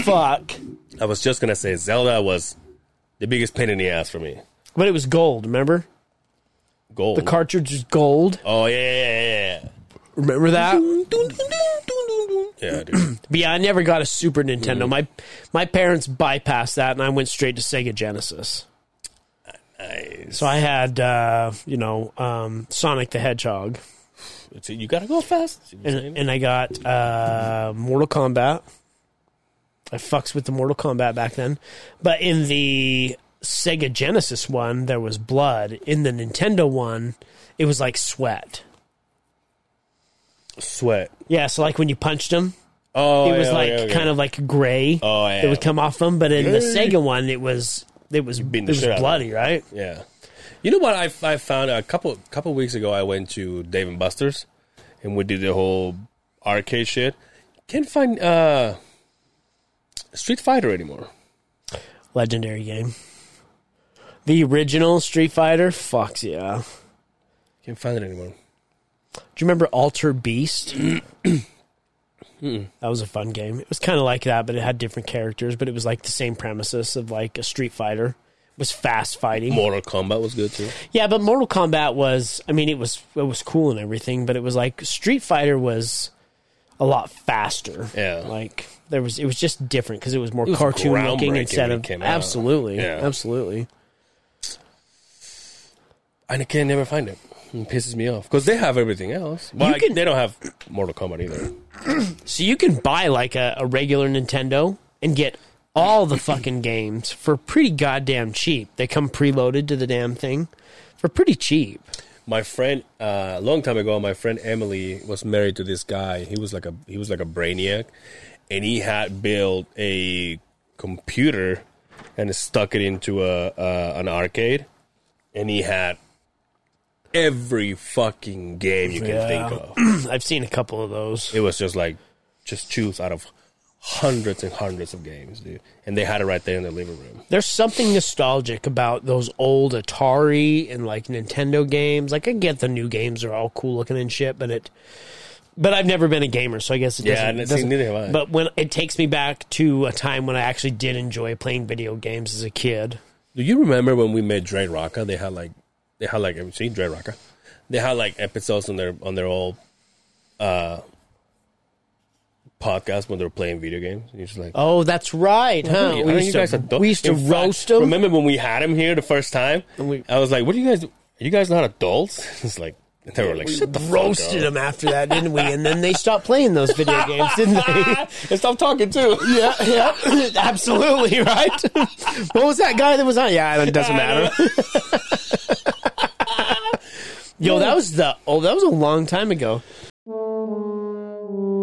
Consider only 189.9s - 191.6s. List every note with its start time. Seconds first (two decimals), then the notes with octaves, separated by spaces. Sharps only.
190.08 A3
190.47 G#3
191.26 G3